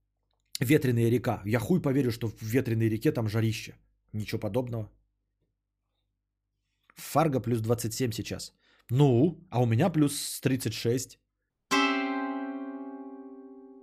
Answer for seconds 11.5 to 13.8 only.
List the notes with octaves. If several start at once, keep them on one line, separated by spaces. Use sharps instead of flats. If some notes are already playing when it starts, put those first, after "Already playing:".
C4 C#4 G4 C5 E5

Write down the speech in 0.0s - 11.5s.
Ветреная река. Я хуй поверю, что в ветреной реке там жарище. Ничего подобного. Фарго плюс 27 сейчас. Ну, а у меня плюс 36.